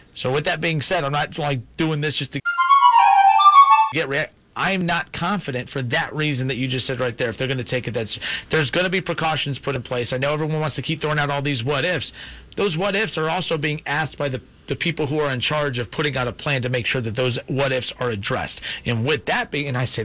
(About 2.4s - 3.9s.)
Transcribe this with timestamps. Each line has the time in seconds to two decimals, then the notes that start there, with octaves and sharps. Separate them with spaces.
2.46 F6
2.58 C6
2.69 C#6
2.81 B5
2.92 A#5
2.99 G5
3.04 G#5
3.15 G5
3.27 A5
3.38 D6
3.54 C#6
3.70 A5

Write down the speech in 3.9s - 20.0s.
get react. I'm not confident for that reason that you just said right there. If they're going to take it, that's there's going to be precautions put in place. I know everyone wants to keep throwing out all these what ifs. Those what ifs are also being asked by the the people who are in charge of putting out a plan to make sure that those what ifs are addressed. And with that being, and I say